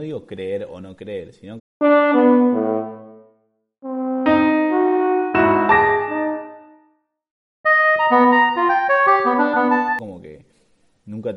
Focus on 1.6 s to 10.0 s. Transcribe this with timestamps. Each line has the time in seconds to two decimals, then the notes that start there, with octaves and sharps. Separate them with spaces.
1.82 D4
2.14 B3
2.53 A2
3.84 C4
4.26 D#4
4.71 F#4
5.34 G#2 E4 F#4 E7
5.69 G#4 A5 D6 A#6
6.09 D#4
7.65 D#5
7.99 A#5
8.11 B3
8.32 A#5
8.56 F4
8.69 G5
8.89 C#5
9.07 G4
9.25 B3
9.38 D4
9.55 B3
9.71 A5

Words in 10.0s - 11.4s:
como que nunca